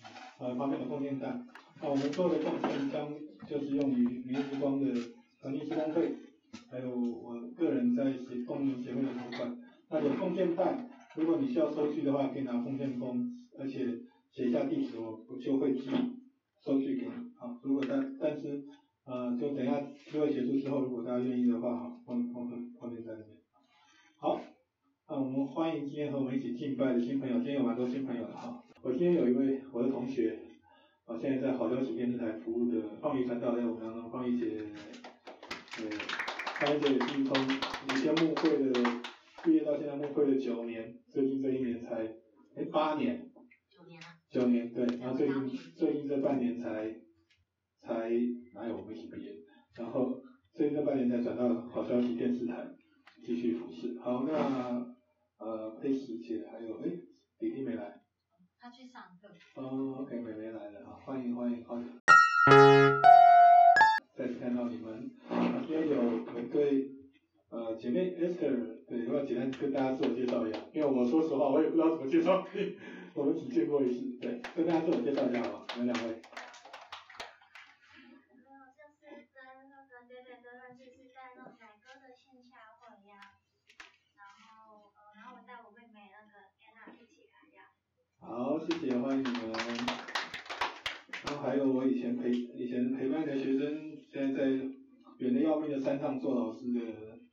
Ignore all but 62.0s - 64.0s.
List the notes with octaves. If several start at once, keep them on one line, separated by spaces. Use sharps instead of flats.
E6 F6 A#6
C#3 G#4
F5 F#5
A5 G#6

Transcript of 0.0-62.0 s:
呃，旁边的奉献袋。那我们做的奉献箱就是用于明日之光的环境施工会。还有我个人在协动力协会的筹款，那有奉献袋，如果你需要收据的话，可以拿奉献封，而且写一下地址，我我就会寄收据给你。好，如果但但是呃，就等一下聚会结束之后，如果大家愿意的话，好，放放放放在那边。好，那我们欢迎今天和我们一起敬拜的新朋友，今天有蛮多新朋友的哈。我今天有一位我的同学，啊，现在在好消息电视台服务的方宇传道在我们当中，方宇姐，对。他也是从以前幕会的毕业到现在幕会了九年，最近这一年才哎八年，九年了，九年对，然后最近最近这半年才才哪有我们一起毕业，然后最近这半年才转到好消息电视台继续服侍。好，那呃佩石姐还有哎李弟没来，他去上课。哦，OK 妹妹来了啊，欢迎欢迎，好